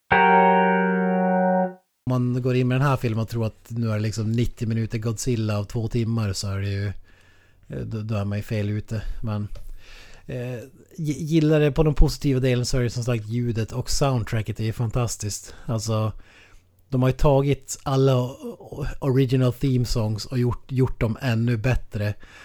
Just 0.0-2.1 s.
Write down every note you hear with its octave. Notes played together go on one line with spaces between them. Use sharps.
F#3 G4 A#4 C#5